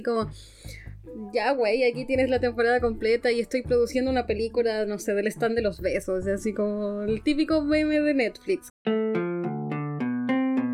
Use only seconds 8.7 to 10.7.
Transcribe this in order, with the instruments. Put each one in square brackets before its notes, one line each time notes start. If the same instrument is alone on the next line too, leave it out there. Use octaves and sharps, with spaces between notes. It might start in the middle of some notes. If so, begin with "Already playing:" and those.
[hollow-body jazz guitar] A3
F3
D2
D3
B2
C4
B2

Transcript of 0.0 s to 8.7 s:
como ya, güey, aquí tienes la temporada completa y estoy produciendo una película, no sé, del stand de los besos, así como el típico meme de Netflix,